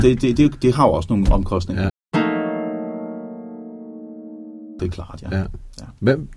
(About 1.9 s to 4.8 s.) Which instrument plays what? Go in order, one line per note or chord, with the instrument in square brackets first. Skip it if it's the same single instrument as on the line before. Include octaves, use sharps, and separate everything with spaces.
[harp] F#3 A3 A#3 D#4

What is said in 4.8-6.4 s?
det er klart. Ja. Ja. Ja. Hvad,